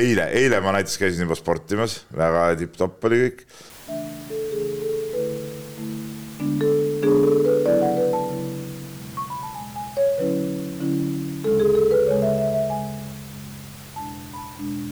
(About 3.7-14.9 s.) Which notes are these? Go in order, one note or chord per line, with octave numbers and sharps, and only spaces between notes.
C#3 E3 A3 D4 E5
A4
C#3 E3 A3 D4 G#4
A4
D3 A3 E4 B4
D3 A3 E4
D3 G#3 B3 D4
A4
D3 G#3 B3 D4 G#4
A4
B4
C#3 F#3 B3 E4 D5
F#5
B4
A5
C#3 F#3 B3 E4
E2 B2 G#3
C#6
B5
A5
E2 B2 G#3 G#5
G#5
C#5
D3 F#3 C#4 E4 B4
D3 F#3 C#4 E4
D2 C#3 G#3 A4
G#4
A4
B4
D2 C#3 G#3 C#5
E5
E5
E5
F#2 C#3 G#3 G#5
F#2 C#3 G#3
E2 B2 G#3 D4 A5
B5
A5
E2 B2 G#3 D4